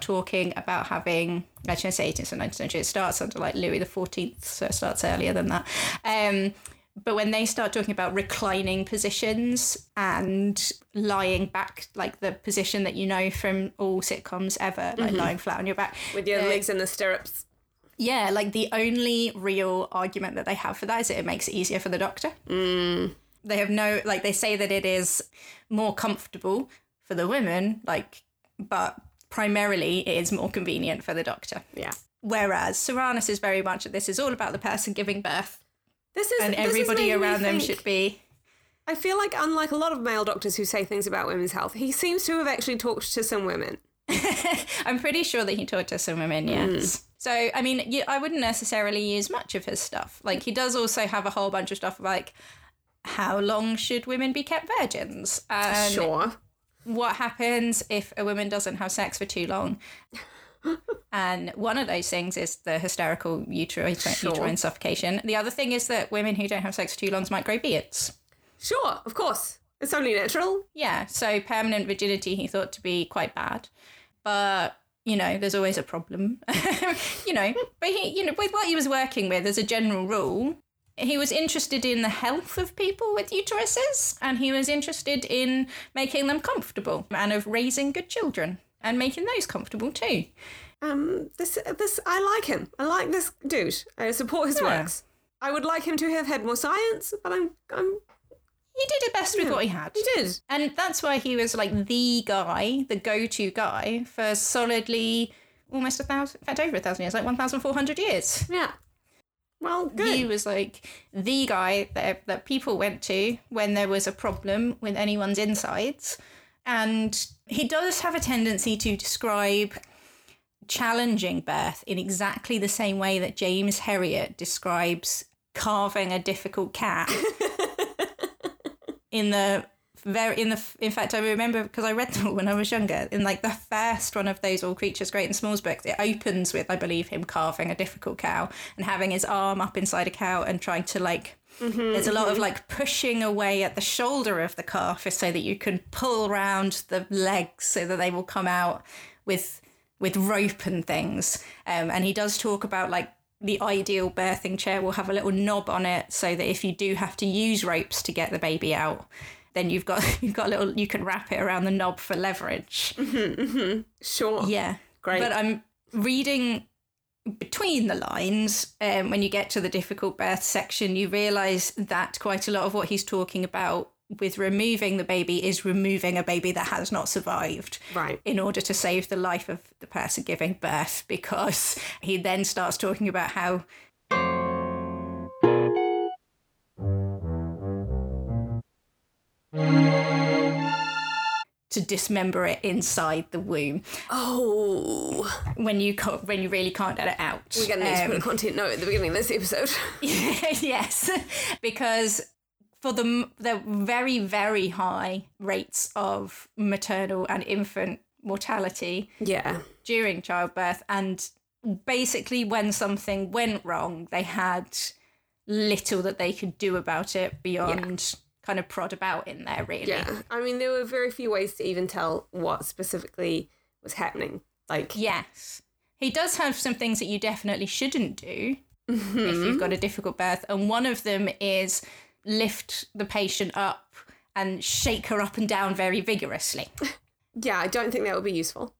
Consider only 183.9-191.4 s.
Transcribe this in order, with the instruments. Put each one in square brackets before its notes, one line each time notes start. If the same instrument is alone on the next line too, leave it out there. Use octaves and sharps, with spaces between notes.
[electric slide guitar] F2 F#3 A3 [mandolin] C5 C#5 D6
[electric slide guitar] B2 B4 D5 [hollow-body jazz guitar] F4 G#4 A#4
[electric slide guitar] F#5
[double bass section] G2
E2
G2
C2
A#2
[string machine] D#3 C#4 C7
A5 F6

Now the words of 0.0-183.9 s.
talking about having, I shouldn't say 18th and 19th century, it starts under like Louis XIV, so it starts earlier than that. Um, but when they start talking about reclining positions and lying back, like the position that you know from all sitcoms ever, like mm-hmm. lying flat on your back, with your legs in the stirrups. Yeah, like the only real argument that they have for that is that it makes it easier for the doctor. Mm. They have no, like, they say that it is more comfortable for the women, like, but primarily it is more convenient for the doctor. Yeah. Whereas Soranus is very much that this is all about the person giving birth. This is and everybody around them should be. I feel like, unlike a lot of male doctors who say things about women's health, he seems to have actually talked to some women. I'm pretty sure that he talked to some women, yes. Mm. So, I mean, you, I wouldn't necessarily use much of his stuff. Like, he does also have a whole bunch of stuff like how long should women be kept virgins? And sure. What happens if a woman doesn't have sex for too long? And one of those things is the hysterical uterine, sure. uterine suffocation. The other thing is that women who don't have sex for too long might grow beards. Sure, of course. It's only natural. Yeah, so permanent virginity he thought to be quite bad. But, you know, there's always a problem. you know, but he, you know, with what he was working with as a general rule, he was interested in the health of people with uteruses and he was interested in making them comfortable and of raising good children and making those comfortable too. Um, this this I like him. I like this dude. I support his Yeah. works. I would like him to have had more science, but I'm I'm He did it best with Yeah, what he had. he did. And that's why he was like the guy, the go to guy for solidly almost a thousand, in fact, over a thousand years, like 1,400 years. Yeah. Well, good. He was like the guy that, that people went to when there was a problem with anyone's insides. And he does have a tendency to describe challenging birth in exactly the same way that James Herriot describes calving a difficult cat in the very in the in fact I remember because I read them when I was younger in like the first one of those all creatures great and smalls books it opens with I believe him calving a difficult cow and having his arm up inside a cow and trying to like Mm-hmm, there's a lot of mm-hmm. like pushing away at the shoulder of the calf so that you can pull around the legs so that they will come out with with rope and things. Um, and he does talk about like the ideal birthing chair will have a little knob on it so that if you do have to use ropes to get the baby out then you've got you've got a little you can wrap it around the knob for leverage. Mm-hmm, sure. yeah. Great. but i'm reading between the lines um, when you get to the difficult birth section you realize that quite a lot of what he's talking about with removing the baby is removing a baby that has not survived Right. in order to save the life of the person giving birth because he then starts talking about how